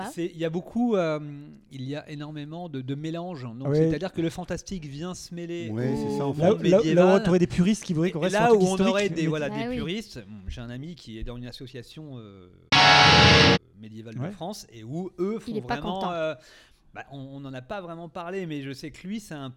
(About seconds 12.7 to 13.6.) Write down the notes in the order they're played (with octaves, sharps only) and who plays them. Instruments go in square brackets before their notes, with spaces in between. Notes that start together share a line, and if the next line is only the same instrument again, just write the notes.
[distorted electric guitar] D3 C#4 [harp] E5 F#5 A#5
[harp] E1 B2
F#2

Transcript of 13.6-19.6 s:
médiévale de Ouais. France et où eux font Il vraiment. euh, bah, on n'en a pas vraiment parlé, mais je sais que lui, c'est un,